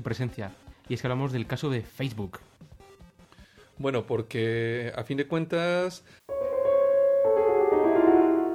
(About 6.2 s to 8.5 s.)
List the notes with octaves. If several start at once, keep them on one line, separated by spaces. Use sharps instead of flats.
C#5
C5
C5
C#5
A4
G#4
F#4
G4
D#4
E4
F4
F#4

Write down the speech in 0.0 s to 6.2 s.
presencia. Y es que hablamos del caso de Facebook. Bueno, porque a fin de cuentas